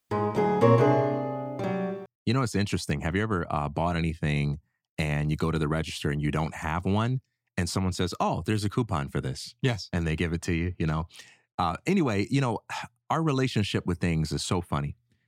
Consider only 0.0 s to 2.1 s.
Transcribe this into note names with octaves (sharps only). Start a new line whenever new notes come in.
G#2 G#3
D2 F#3 G#4
A#2 C4 A#4 C#5
C3 D4 G#4
F#3 G3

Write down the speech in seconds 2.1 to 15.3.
You know, it's interesting. Have you ever uh, bought anything and you go to the register and you don't have one? And someone says, Oh, there's a coupon for this. Yes. And they give it to you, you know? Uh, anyway, you know, our relationship with things is so funny